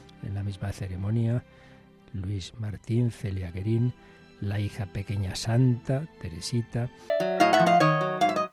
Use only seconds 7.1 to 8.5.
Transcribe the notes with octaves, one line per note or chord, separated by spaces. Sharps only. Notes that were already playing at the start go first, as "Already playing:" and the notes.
Already playing: D5 E5
F#3
A2 D#5 F5
E5 F#5
F3
D#5 F5
D#3 C#5 D#5
F#3
G#2 F5
E5
D#5